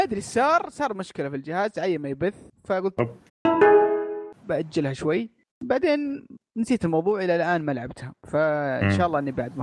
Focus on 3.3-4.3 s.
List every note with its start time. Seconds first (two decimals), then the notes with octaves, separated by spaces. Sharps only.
3.45 E4
3.61 G#4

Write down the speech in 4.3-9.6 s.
بأجلها شوي. بعدين نسيت الموضوع إلى الآن ما لعبتها. فإن. شاء الله إني بعد ما